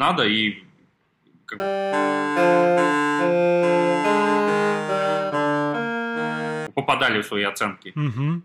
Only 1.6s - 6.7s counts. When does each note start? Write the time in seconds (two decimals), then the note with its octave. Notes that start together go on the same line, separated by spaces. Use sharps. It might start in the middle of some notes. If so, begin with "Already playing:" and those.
Already playing: G3
1.92 D3
2.35 F3
2.77 D3
3.20 F3
3.62 D3
4.04 G#3
4.47 D#3
4.89 G3
5.31 D3
5.73 A#3
6.16 D#3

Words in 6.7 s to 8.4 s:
бы попадали в свои оценки. Mm-hmm.